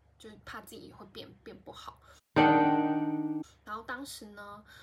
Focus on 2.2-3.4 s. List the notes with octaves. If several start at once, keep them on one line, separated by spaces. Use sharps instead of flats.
D#3 D4 F#5 G5